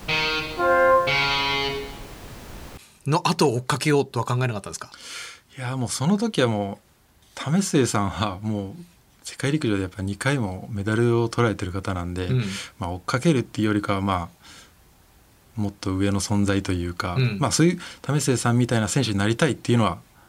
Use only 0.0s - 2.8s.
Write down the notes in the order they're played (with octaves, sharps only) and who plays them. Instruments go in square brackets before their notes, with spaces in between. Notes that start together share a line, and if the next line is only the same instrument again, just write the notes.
[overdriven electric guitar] D#3
[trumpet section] C4 F4 C5
[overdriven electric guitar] C#3